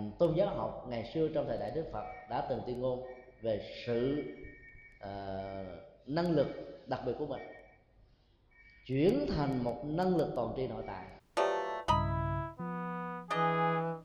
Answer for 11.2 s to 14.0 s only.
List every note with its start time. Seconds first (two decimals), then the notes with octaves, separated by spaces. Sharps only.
11.37 F3 F#3 A3 G4 B4 D5
11.88 B1 G2 C#3 E4 D#5 A#5 B5
12.59 F3 B3
13.30 E3 D4 G#4 D#5